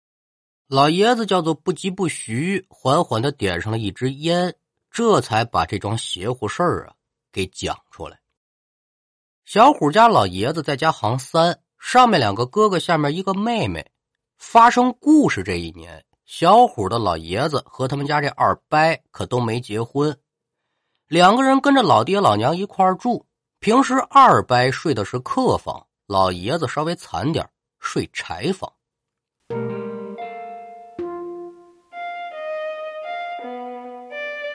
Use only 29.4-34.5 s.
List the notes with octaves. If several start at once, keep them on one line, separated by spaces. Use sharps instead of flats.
B2 G3 A3 A#4
G3 G#3 G4
A4 F5
F4
F5
D#5
F5
B3
D5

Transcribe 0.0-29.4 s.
老爷子叫做不疾不徐，缓缓的点上了一支烟，这才把这桩邪乎事儿啊给讲出来。小虎家老爷子在家行三，上面两个哥哥，下面一个妹妹。发生故事这一年，小虎的老爷子和他们家这二伯可都没结婚，两个人跟着老爹老娘一块住。平时二伯睡的是客房，老爷子稍微惨点睡柴房。